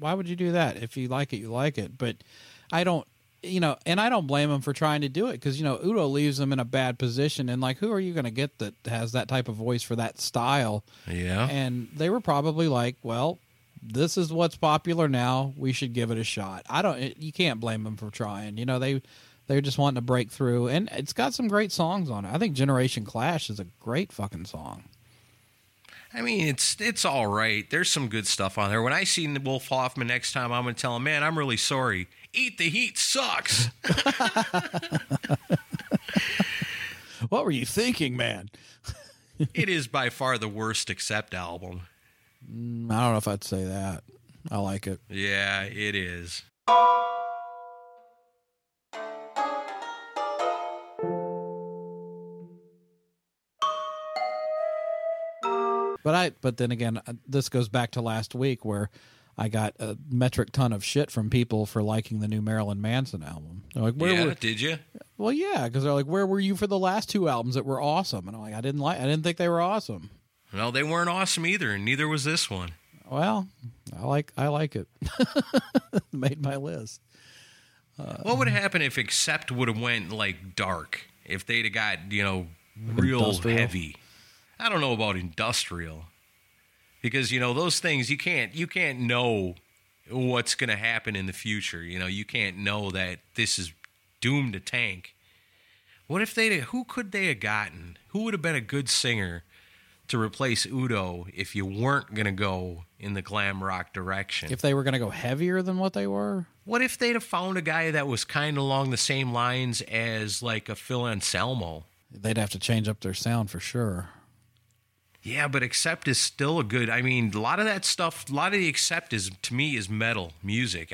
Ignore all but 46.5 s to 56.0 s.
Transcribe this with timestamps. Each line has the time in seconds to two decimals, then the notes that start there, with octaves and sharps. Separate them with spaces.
46.68 B4 F5 C#6 D6
48.93 D3 A3
49.36 C#4 D4 G#4
49.68 G3
49.82 A#4
50.16 G#4 A#4 D5
50.39 F4 A4 B4 D#5
50.99 F3 A4
53.62 D#5 C#6 D#6
54.16 F#5
54.57 E5
55.43 A#3 G4 A#5 E6